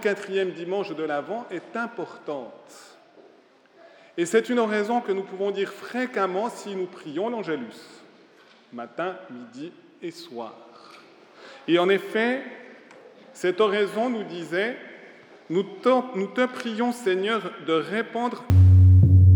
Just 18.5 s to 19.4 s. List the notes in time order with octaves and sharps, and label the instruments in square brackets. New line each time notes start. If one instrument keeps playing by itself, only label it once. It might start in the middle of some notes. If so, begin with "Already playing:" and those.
Already playing: [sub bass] F#2
F#2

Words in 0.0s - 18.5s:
quatrième dimanche de l'Avent est importante. Et c'est une oraison que nous pouvons dire fréquemment si nous prions l'Angélus, matin, midi et soir. Et en effet, cette oraison nous disait, nous te, nous te prions Seigneur de répandre